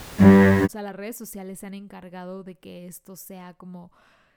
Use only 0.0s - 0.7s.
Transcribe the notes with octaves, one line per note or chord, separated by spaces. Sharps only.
G2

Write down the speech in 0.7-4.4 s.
sea, las redes sociales se han encargado de que esto sea como